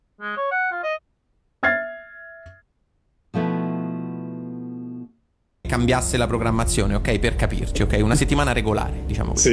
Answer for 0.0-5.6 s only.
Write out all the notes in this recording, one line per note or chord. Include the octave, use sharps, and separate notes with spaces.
G#3
C#5
F#5
F4
D#5
E5 F6 G#6 A6 C7
B2 F3 A3 B3 E4